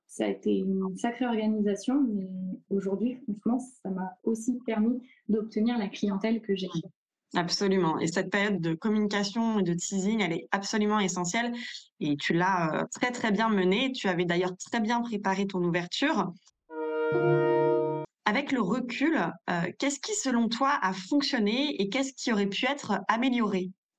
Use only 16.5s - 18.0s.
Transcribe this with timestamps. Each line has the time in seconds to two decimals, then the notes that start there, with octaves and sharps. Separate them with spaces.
16.72 D#4 A#4
17.12 D3 F4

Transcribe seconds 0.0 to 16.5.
Ça a été une sacrée organisation, mais aujourd'hui, franchement, ça m'a aussi permis d'obtenir la clientèle que j'ai. Absolument. Et cette période de communication et de teasing, elle est absolument essentielle. Et tu l'as euh, très, très bien menée. Tu avais d'ailleurs très bien préparé ton ouverture.